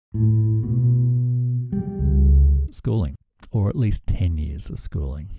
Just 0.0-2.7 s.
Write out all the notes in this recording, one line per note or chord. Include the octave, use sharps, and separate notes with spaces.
A2
B2
G3
C#2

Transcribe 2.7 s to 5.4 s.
of schooling or at least 10 years of schooling.